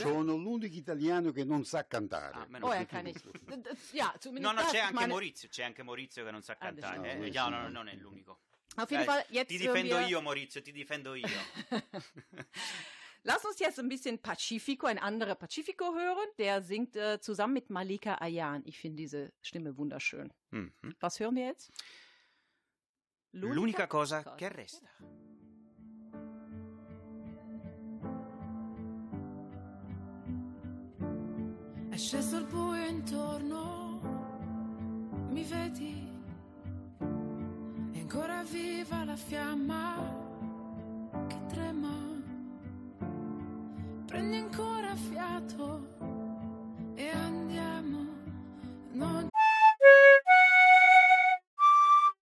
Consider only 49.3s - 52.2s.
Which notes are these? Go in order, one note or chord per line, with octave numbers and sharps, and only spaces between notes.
A5
C#5
F#5
D6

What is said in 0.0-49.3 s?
Sono l'unico italiano che non sa cantare. Ah, Oh, er kann nicht. Das, ja, zumindest No, no, das. c'è Ich anche meine, Maurizio, c'è anche Maurizio che non sa Ah, cantare. stimmt. eh. No, Ja, no, no, no. non è l'unico. Auf jeden Fall, jetzt ti difendo wir, io, Maurizio, ti difendo io. Lass uns jetzt ein bisschen Pacifico, ein anderer Pacifico hören. Der singt äh, zusammen mit Malika Ayan. Ich finde diese Stimme wunderschön. Mhm. Was hören wir jetzt? L'unica cosa che resta. È sceso il buio intorno, mi vedi? È ancora viva la fiamma che trema. Prendi ancora fiato e andiamo. Non